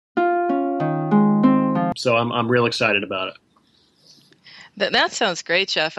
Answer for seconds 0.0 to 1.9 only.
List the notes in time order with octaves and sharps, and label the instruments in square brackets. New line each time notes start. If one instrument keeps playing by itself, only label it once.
[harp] F4
C#4
D#3
G#3
C4
F3